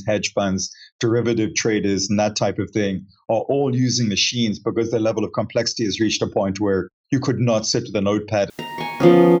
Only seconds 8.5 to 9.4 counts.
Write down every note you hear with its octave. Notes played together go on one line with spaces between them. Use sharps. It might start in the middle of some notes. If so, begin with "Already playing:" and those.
A#5
G#5 C#6
F3 B3 C#4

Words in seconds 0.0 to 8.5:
hedge funds, derivative traders, and that type of thing are all using machines because the level of complexity has reached a point where you could not sit with a notepad